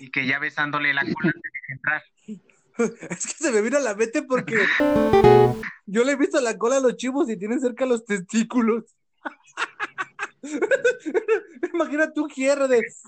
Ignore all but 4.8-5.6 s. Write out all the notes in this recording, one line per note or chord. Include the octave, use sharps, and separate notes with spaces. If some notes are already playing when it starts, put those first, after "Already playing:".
Already playing: C4 D4
A3
G4
B2 F#4 G#4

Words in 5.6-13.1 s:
yo le he visto la cola a los chivos y tienen cerca los testículos. Imagínate un cierre de.